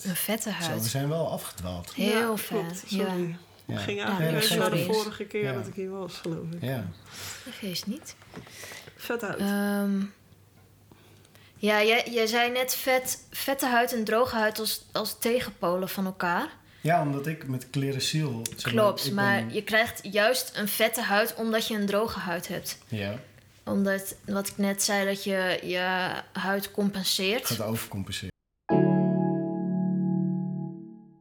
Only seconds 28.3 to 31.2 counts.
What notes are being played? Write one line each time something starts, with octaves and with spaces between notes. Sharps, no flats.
D3 F#3 A3 E4 G#5